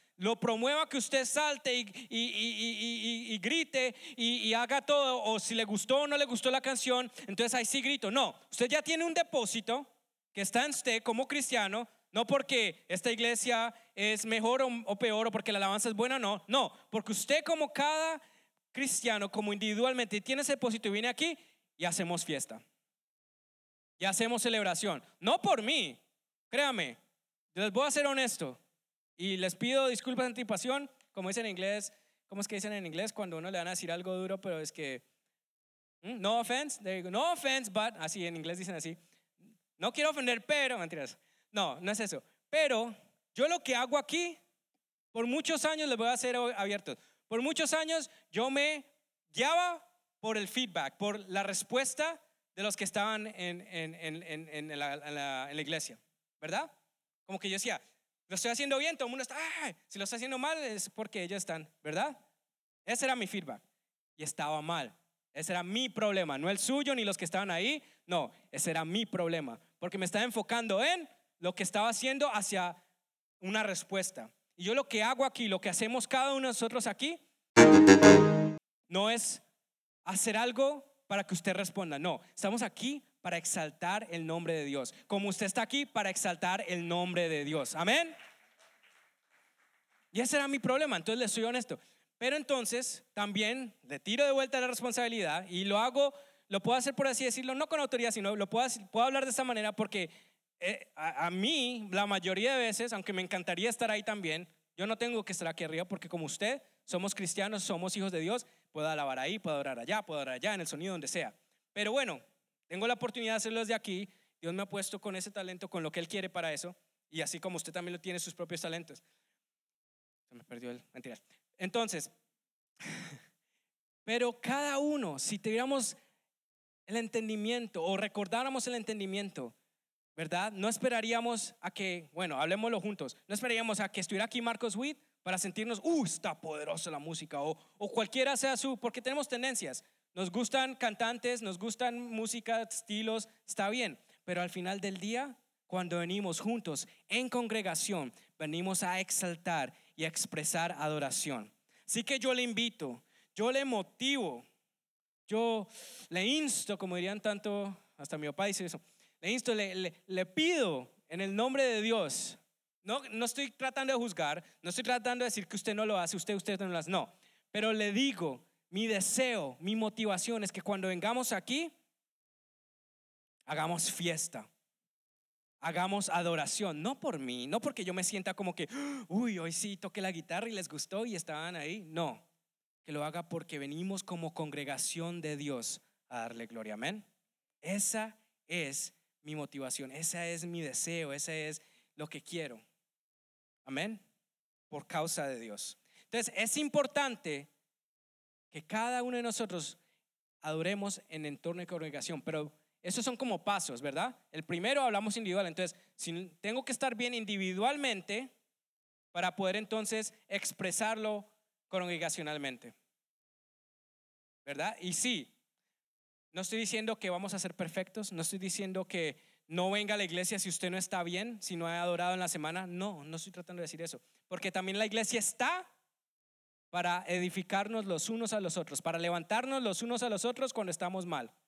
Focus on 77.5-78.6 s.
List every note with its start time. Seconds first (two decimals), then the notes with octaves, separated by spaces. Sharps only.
77.57 A#2 D#3 G#3 D#4
77.72 G2
77.87 G2
78.02 G2 D#3 G#3 D#4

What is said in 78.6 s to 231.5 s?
no es hacer algo para que usted responda, no, estamos aquí para exaltar el nombre de Dios, como usted está aquí para exaltar el nombre de Dios. Amén. Y ese era mi problema, entonces le soy honesto. Pero entonces también le tiro de vuelta la responsabilidad y lo hago, lo puedo hacer por así decirlo, no con autoridad, sino lo puedo, puedo hablar de esta manera porque eh, a, mí, la mayoría de veces, aunque me encantaría estar ahí también, yo no tengo que estar aquí arriba porque como usted, somos cristianos, somos hijos de Dios, puedo alabar ahí, puedo orar allá, puedo orar allá, en el sonido, donde sea. Pero bueno, tengo la oportunidad de hacerlo desde aquí. Dios me ha puesto con ese talento, con lo que Él quiere para eso. Y así como usted también lo tiene sus propios talentos. Se me perdió el. Mentira. Entonces, pero cada uno, si tuviéramos el entendimiento o recordáramos el entendimiento, ¿verdad? No esperaríamos a que, bueno, hablemoslo juntos, no esperaríamos a que estuviera aquí Marcos Witt para sentirnos, uh, está poderosa la música, o, o cualquiera sea su, porque tenemos tendencias. Nos gustan cantantes, nos gustan música, estilos, está bien, pero al final del día, cuando venimos juntos en congregación, venimos a exaltar y a expresar adoración. Así que yo le invito, yo le motivo, yo le insto, como dirían tanto, hasta mi papá dice eso, le insto, le, le, pido en el nombre de Dios. No, no estoy tratando de juzgar, no estoy tratando de decir que usted no lo hace, usted, usted no lo hace, no. Pero le digo, mi deseo, mi motivación es que cuando vengamos aquí, hagamos fiesta, hagamos adoración, no por mí, no porque yo me sienta como que, uy, hoy sí toqué la guitarra y les gustó y estaban ahí, no, que lo haga porque venimos como congregación de Dios a darle gloria, amén. Esa es mi motivación, ese es mi deseo, ese es lo que quiero, amén, por causa de Dios. Entonces, es importante que cada uno de nosotros adoremos en entorno de congregación, pero esos son como pasos, ¿verdad? El primero hablamos individual, entonces si tengo que estar bien individualmente para poder entonces expresarlo congregacionalmente. ¿Verdad? Y sí, no estoy diciendo que vamos a ser perfectos, no estoy diciendo que no venga a la iglesia si usted no está bien, si no ha adorado en la semana, no, no estoy tratando de decir eso, porque también la iglesia está para edificarnos los unos a los otros, para levantarnos los unos a los otros cuando estamos mal,